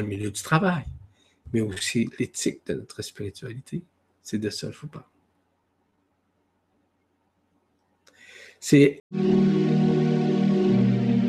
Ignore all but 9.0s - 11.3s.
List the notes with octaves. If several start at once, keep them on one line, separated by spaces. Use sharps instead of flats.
D#3 G3 A#3 F#4
B2 G3 A#3